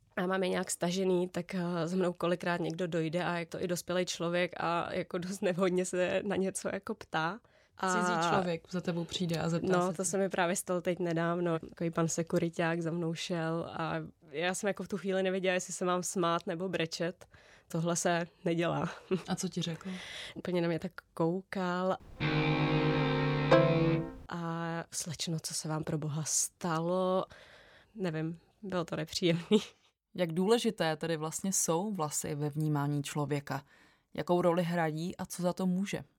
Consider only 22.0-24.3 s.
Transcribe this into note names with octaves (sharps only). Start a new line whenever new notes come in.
D2 D#3 C4 A#4
E3 E4 C5